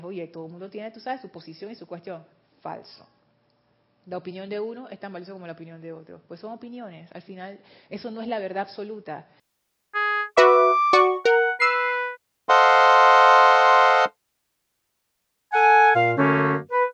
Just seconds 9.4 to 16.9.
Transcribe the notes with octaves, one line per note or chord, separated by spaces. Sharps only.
G#4
F#4 B4 E5 D6
F#4 D5 C#6
A#4 F#5
B4 E6 C7
A4 C5 D#5 F5 F#5 C6
A4 F#5 G#5
A#2 F5
F#2 D3 A3 A#3 C#4
B4